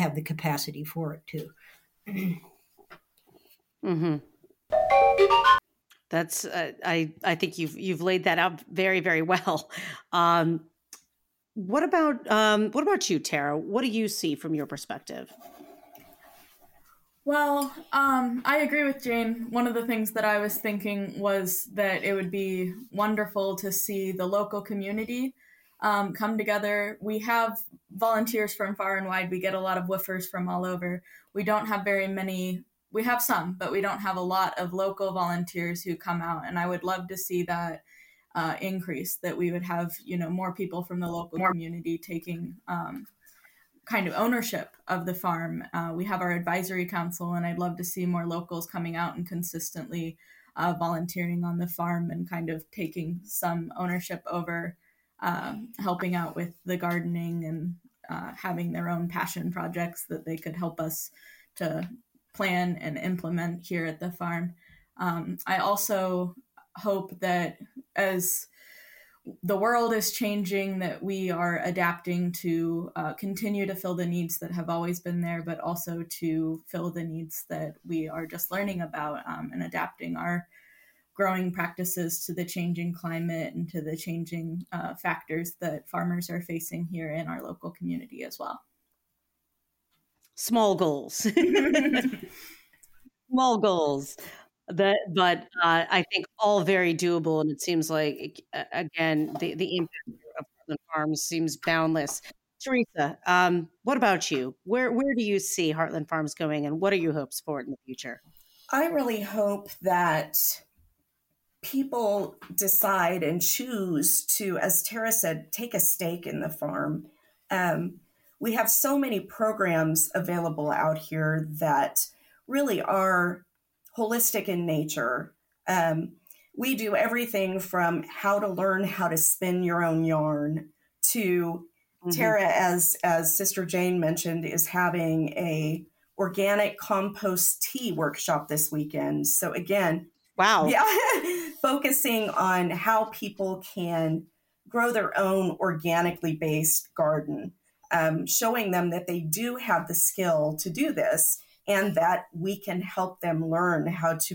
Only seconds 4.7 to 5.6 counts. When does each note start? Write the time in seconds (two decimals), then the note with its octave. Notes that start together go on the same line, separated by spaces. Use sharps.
4.72 D#5 E5 F#5
4.90 C#5 G5 C#6 C7
5.01 A#4
5.18 G4 D7
5.30 A#5 D6
5.44 C6 F#6 A6